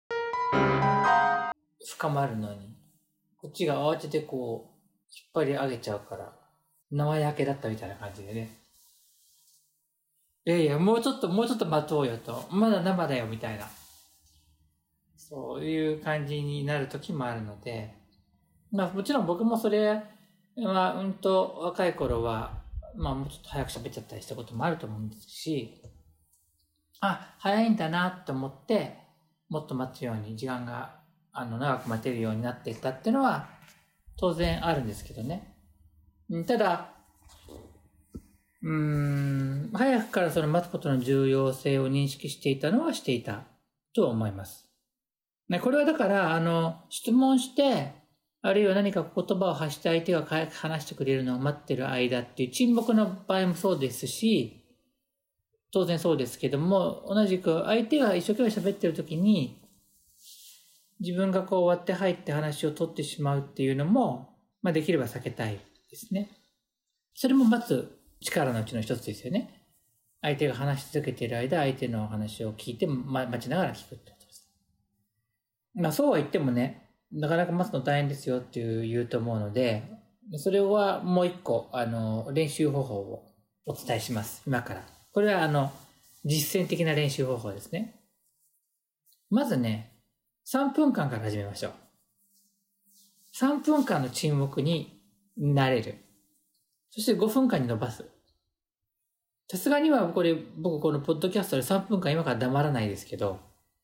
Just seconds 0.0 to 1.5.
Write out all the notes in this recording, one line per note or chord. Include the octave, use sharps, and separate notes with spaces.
A#4
B5
C#2 C#3 G3 C4 E4 F6
G#3 G5 B5
F5 F#5 A#5 C6 D#6 G6